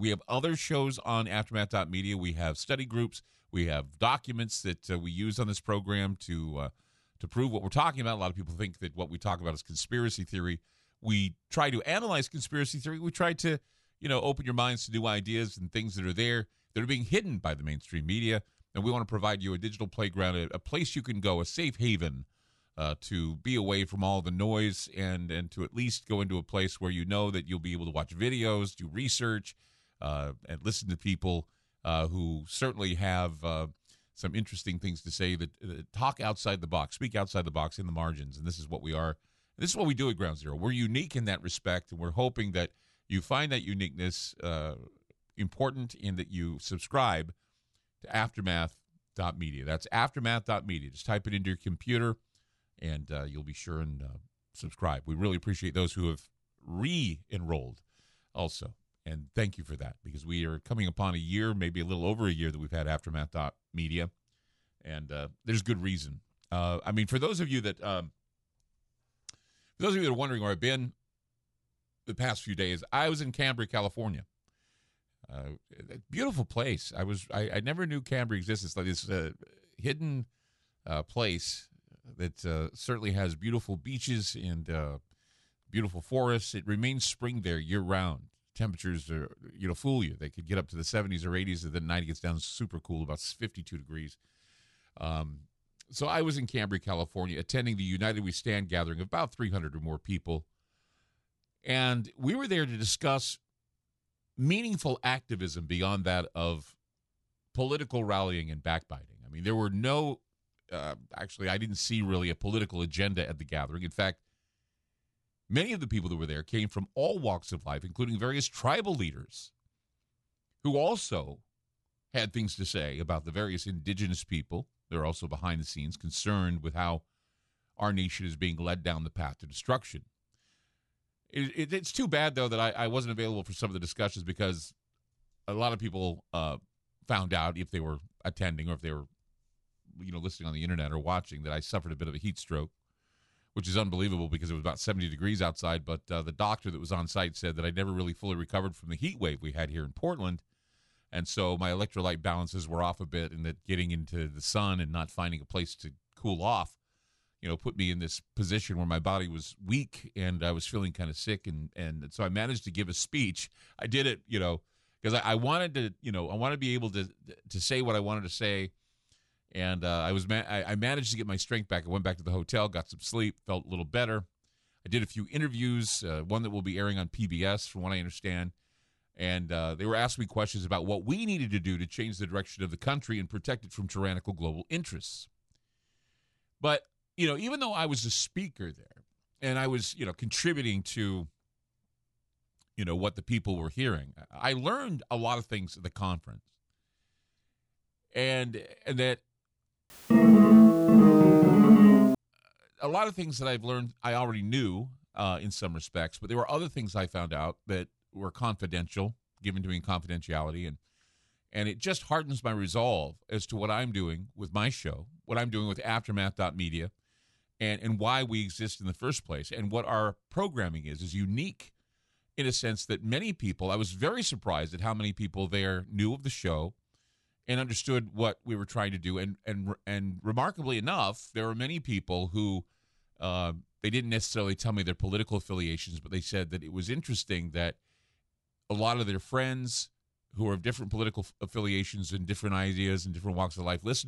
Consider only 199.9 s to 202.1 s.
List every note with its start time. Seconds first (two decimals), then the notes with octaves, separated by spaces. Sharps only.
200.10 E3 A#3
200.22 A3
200.33 G#3
200.44 A3
200.88 A3
200.98 D#3 G#3
201.21 F#3
201.42 D3 F#3
201.53 G#3
201.64 A3
201.76 G#3
201.86 C3